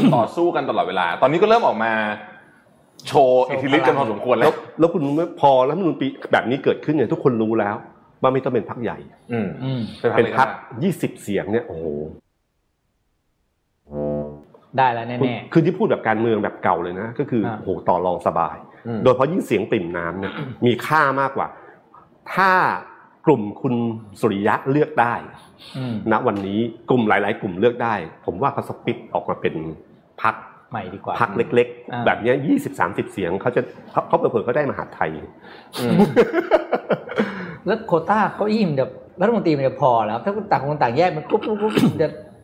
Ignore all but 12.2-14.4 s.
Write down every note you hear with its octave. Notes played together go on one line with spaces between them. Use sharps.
D2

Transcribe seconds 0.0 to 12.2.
ต่อสู้กันตลอดเวลา ตอนนี้ก็เริ่มออกมาโชว์อิทธิฤทธิ์กันพอสมควรแล้แล้ววแล้วคุณรู้ไหมพอรัฐธรรมนูญปีแบบนี้เกิดขึ้นเนี่ยทุกคนรู้แล้วว่าไม่ต้องเป็นพักใหญ่อืมอืมเป็นพักลยยี่สิบเสียงเนี่ยโอ้โห